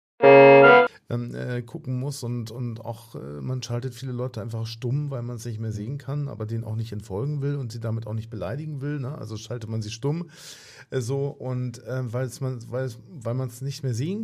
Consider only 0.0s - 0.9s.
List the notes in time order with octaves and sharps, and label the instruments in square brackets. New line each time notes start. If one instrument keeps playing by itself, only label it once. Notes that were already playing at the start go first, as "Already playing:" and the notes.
[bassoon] C#3 [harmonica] A#3
[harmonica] B3 F5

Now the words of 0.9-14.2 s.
ähm, äh, gucken muss und und auch äh, man schaltet viele Leute einfach stumm, weil man es nicht mehr sehen kann, aber denen auch nicht entfolgen will und sie damit auch nicht beleidigen will. Ne? Also schaltet man sie stumm äh, so und äh, weil es man weil es- weil man es nicht mehr sehen